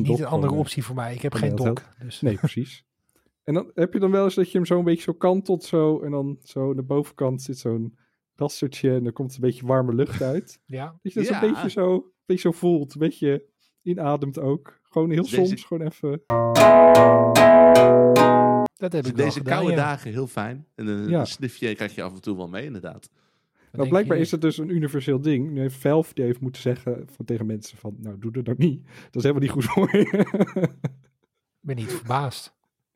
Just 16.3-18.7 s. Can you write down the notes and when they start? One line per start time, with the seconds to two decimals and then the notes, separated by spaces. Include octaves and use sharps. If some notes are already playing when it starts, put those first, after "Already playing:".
Already playing: A#2
16.55 G#3 B3 E4
16.95 A#2
17.35 G#3 B3 E4
17.75 B2
18.16 G#3 D#4